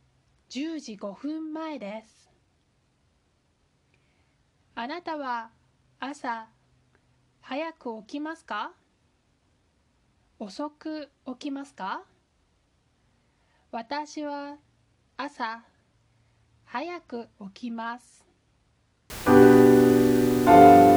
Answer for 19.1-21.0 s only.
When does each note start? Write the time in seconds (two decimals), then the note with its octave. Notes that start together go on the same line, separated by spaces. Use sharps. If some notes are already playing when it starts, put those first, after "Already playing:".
19.26 B2 G3 B3 D4 G4 B4
20.47 G2 F3 B3 D4 F4 A4